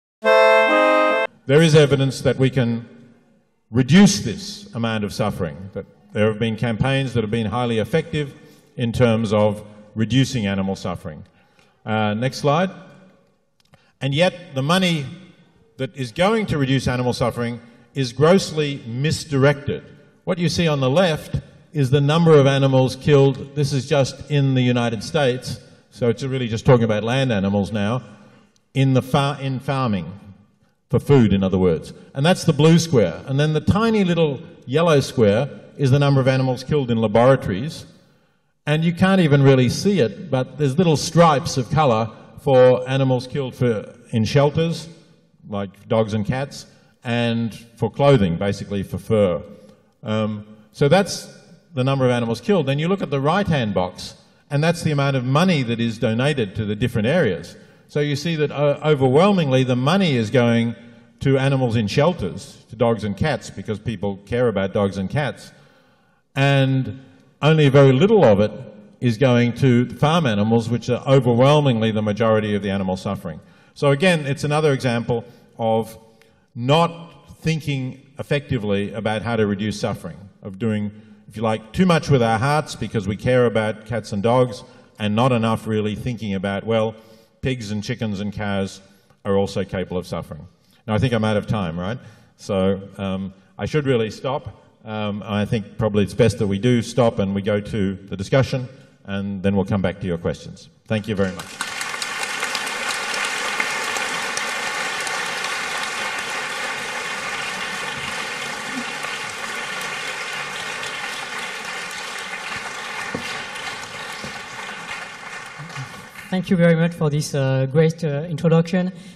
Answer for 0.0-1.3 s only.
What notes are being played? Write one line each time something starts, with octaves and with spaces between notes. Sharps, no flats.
A3 C5
C4 D#4 G#4
A3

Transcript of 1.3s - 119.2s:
there is evidence that we can reduce this amount of suffering. That there have been campaigns that have been highly effective in terms of reducing animal suffering. Uh, next slide. And yet, the money that is going to reduce animal suffering is grossly misdirected. What you see on the left is the number of animals killed. This is just in the United States, so it's really just talking about land animals now, in, the far, in farming for food, in other words. And that's the blue square. And then the tiny little yellow square is the number of animals killed in laboratories. And you can't even really see it, but there's little stripes of color for animals killed for, in shelters, like dogs and cats, and for clothing, basically for fur. Um, so that's the number of animals killed. Then you look at the right hand box, and that's the amount of money that is donated to the different areas. So you see that uh, overwhelmingly the money is going to animals in shelters, to dogs and cats, because people care about dogs and cats. And only very little of it is going to farm animals, which are overwhelmingly the majority of the animal suffering. So again, it's another example of not thinking effectively about how to reduce suffering, of doing, if you like, too much with our hearts because we care about cats and dogs, and not enough really thinking about, well, pigs and chickens and cows are also capable of suffering. Now, I think I'm out of time, right? So um, I should really stop. Um, I think probably it's best that we do stop and we go to the discussion, and then we'll come back to your questions. Thank you very much. Thank you very much for this uh, great uh, introduction.